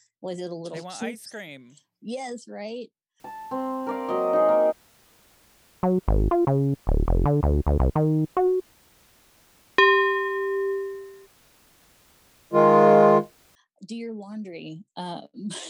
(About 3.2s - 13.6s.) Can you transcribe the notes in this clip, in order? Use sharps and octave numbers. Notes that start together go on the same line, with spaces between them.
A5
C4
A#4 D5 F5
F#3 A#3 D#5
D#4 G#4
A#3
F#3
G#1
F4
C#3
D1
F1
D3
D2
D2
C2
D#3
F#4
G4
D#3 G#3 F4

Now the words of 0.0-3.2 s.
Was it a little they want ice cream. yes right